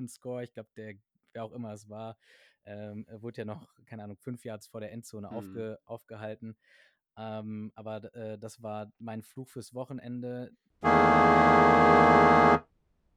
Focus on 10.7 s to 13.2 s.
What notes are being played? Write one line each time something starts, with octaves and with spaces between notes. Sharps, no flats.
E2 D#3 A3 A#3 G#4